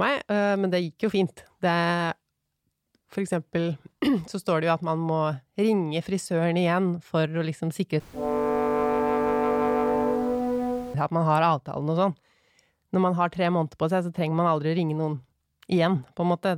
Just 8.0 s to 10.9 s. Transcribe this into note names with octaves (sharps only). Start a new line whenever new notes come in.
D3 B3